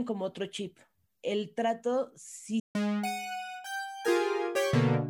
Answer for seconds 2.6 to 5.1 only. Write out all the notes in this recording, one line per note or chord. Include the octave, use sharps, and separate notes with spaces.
G#3
F#5 D#7
G5 G6
F4 G4 G#4 A#4 G#5
G4 C#5 D6 G6 B6
B2 D3 A#3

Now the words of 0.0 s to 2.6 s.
como otro chip. El trato sí